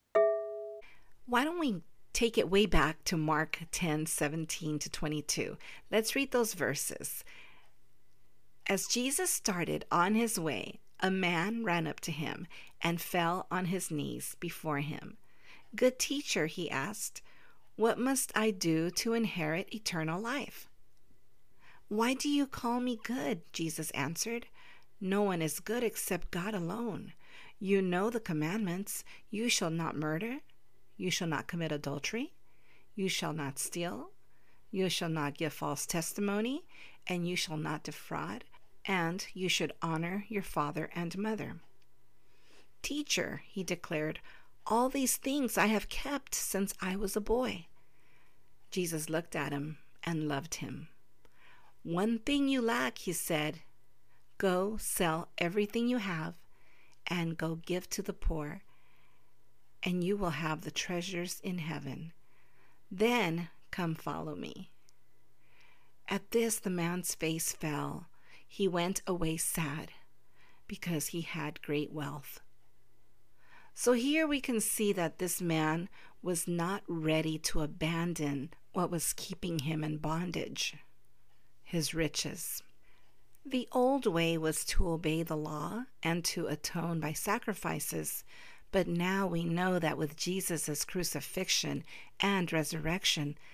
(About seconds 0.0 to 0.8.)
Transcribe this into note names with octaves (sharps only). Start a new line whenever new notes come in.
G#4 E5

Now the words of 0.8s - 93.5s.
Why don't we take it way back to Mark 10 17 to 22? Let's read those verses. As Jesus started on his way, a man ran up to him and fell on his knees before him. Good teacher, he asked, what must I do to inherit eternal life? Why do you call me good? Jesus answered. No one is good except God alone. You know the commandments you shall not murder, you shall not commit adultery. You shall not steal. You shall not give false testimony. And you shall not defraud. And you should honor your father and mother. Teacher, he declared, all these things I have kept since I was a boy. Jesus looked at him and loved him. One thing you lack, he said. Go sell everything you have and go give to the poor and you will have the treasures in heaven. Then come follow me. At this, the man's face fell. He went away sad because he had great wealth. So here we can see that this man was not ready to abandon what was keeping him in bondage his riches. The old way was to obey the law and to atone by sacrifices, but now we know that with Jesus' crucifixion and resurrection,